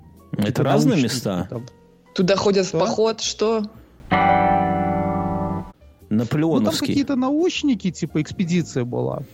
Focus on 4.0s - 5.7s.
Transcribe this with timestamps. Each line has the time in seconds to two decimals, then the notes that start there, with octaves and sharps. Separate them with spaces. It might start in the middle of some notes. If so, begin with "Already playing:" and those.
4.12 F#2 E3 G3 D4 F#5
4.21 G5
4.29 D5 F#5